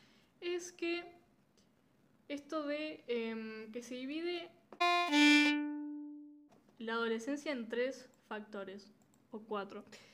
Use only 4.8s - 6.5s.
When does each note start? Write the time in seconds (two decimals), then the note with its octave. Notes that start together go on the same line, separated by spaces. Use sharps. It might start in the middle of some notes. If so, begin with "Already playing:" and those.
Already playing: F4
5.10 D4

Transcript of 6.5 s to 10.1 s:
la adolescencia en tres factores, o cuatro.